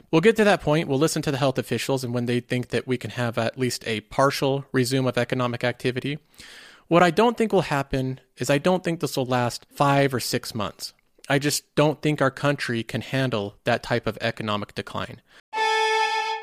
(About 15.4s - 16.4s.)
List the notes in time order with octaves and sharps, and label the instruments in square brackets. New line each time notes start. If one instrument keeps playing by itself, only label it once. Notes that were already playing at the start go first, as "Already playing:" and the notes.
[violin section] A4 G#5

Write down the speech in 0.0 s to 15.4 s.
We'll get to that point. We'll listen to the health officials and when they think that we can have at least a partial resume of economic activity. What I don't think will happen is I don't think this will last five or six months. I just don't think our country can handle that type of economic decline.